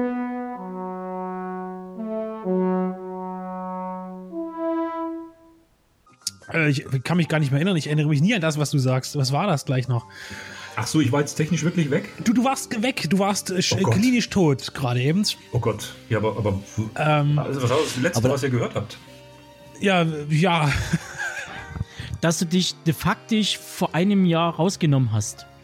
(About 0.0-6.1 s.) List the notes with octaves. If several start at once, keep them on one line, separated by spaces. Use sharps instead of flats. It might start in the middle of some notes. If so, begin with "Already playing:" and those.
Already playing: B3
F#3
A3
F#3
F#3
E4